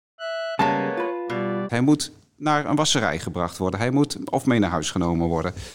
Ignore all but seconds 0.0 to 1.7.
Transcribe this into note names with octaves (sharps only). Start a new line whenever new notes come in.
E5 F#6
C#3 G3 G#3 A#3 B3 C#4 C#5 A5
F4 B4
B2 G3 D5